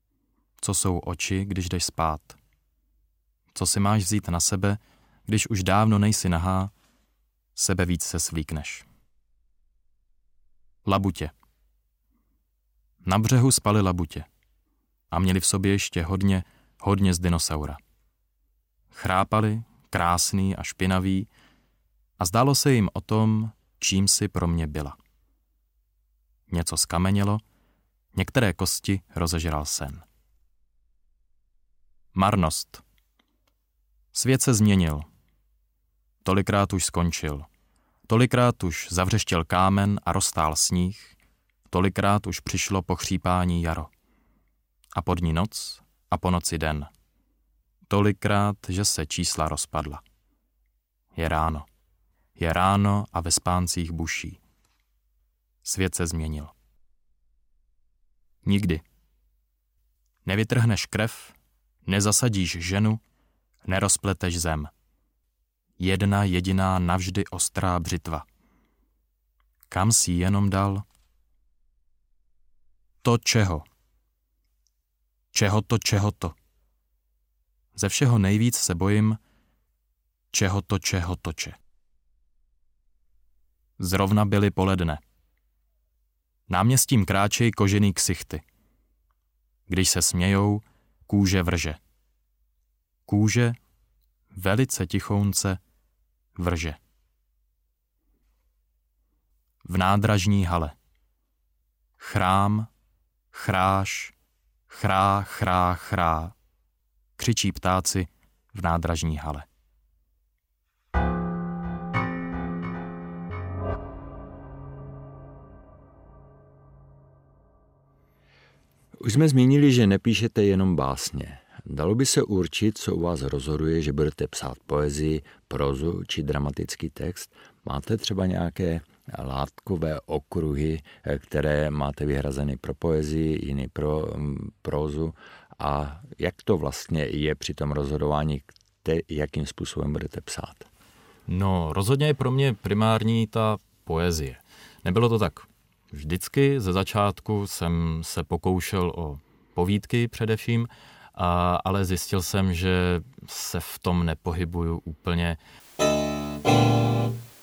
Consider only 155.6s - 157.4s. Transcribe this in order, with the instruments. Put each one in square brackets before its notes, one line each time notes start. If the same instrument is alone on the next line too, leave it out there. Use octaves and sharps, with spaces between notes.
[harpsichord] D2 A4 D#5 B5
D2 A#2 D3 G3 B3 B5